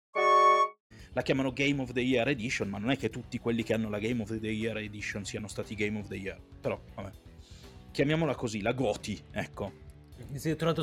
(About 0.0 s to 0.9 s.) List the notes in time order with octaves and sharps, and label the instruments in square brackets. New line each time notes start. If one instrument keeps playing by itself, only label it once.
[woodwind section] G#3 F#4 D5 C#6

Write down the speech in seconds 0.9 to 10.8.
la chiamano Game of the Year Edition, ma non è che tutti quelli che hanno la Game of the Year Edition siano stati Game of the Year. Però, vabbè. Chiamiamola così, la Goti, ecco. Mi si è trovato